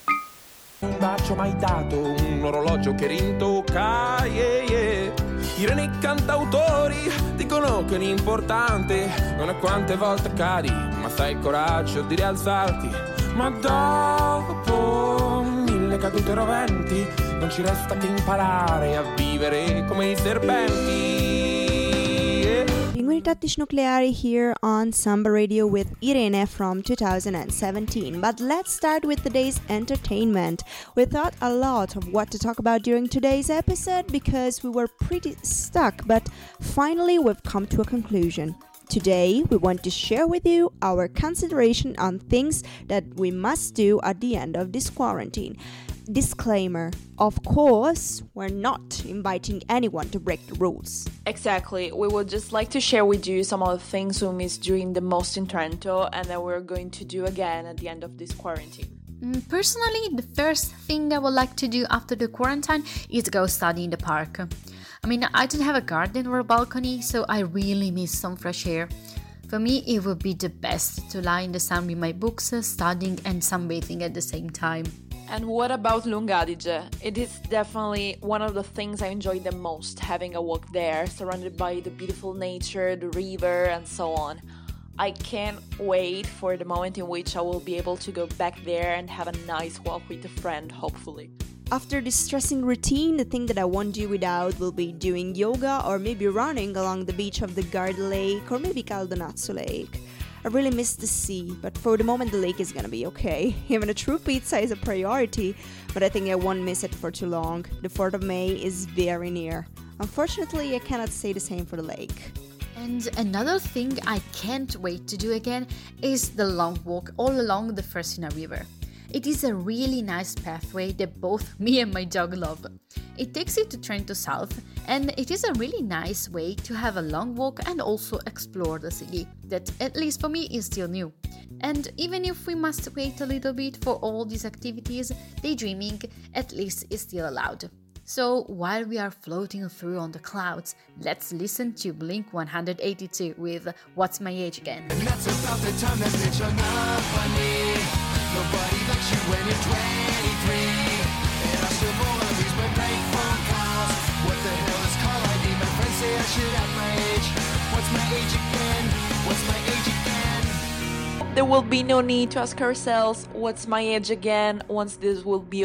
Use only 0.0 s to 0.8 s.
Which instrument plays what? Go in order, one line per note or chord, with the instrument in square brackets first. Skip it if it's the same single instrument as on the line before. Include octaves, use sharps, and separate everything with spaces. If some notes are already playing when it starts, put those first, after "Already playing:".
[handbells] D#6 C7 D7